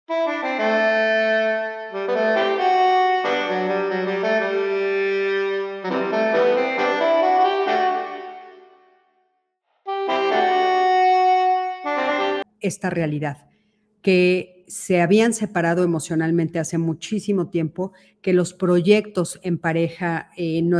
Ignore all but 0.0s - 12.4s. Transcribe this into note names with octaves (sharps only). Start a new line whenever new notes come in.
E4
D4
C4
A3
G3
B3
A3
C4 E4 G4
F#4
G3 B3 D4
F#3
G3
F#3
G3
A3
G3
F#3
C3 E3 G3
A3
E3 G3 B3
C4
G3 B3 D4
E4
F#4
F#4
G4
A3 D4 F#4
G4
C4 E4 G4
A3 D4 F#4
D4
C4
D4
G4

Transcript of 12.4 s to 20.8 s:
esta realidad, que se habían separado emocionalmente hace muchísimo tiempo, que los proyectos en pareja eh, no